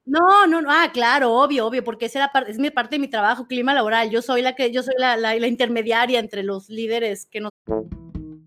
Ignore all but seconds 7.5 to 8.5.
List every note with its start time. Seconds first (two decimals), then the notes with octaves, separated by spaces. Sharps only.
7.69 A2 F3
7.92 E3
8.15 D#3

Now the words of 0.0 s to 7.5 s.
No, no, no. Ah, claro, obvio, obvio, porque esa era parte, es mi parte de mi trabajo, clima laboral. Yo soy la que, yo soy la, la, la intermediaria entre los líderes que no